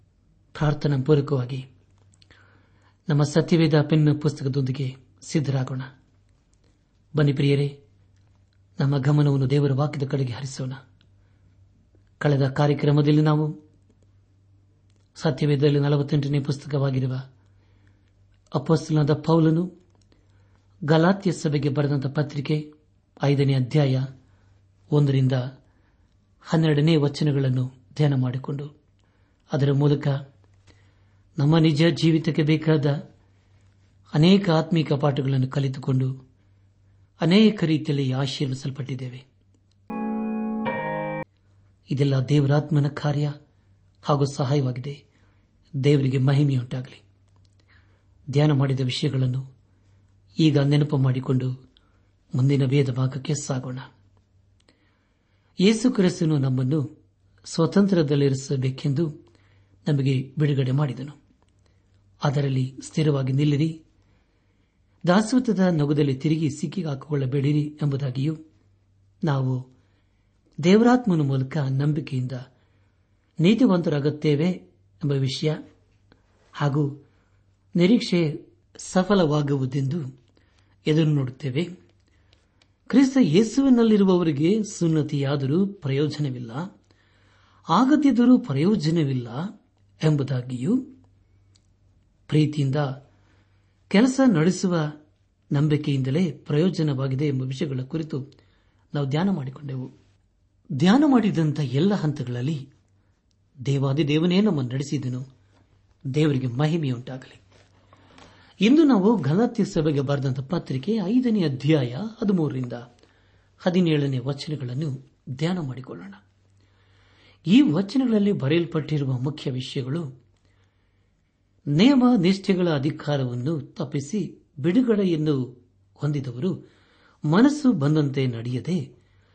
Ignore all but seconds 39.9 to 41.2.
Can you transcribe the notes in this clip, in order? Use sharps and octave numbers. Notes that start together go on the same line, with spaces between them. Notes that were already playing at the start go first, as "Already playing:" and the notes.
Already playing: F#3 A3 C#4 B4
D#3 G#3 C4 A#4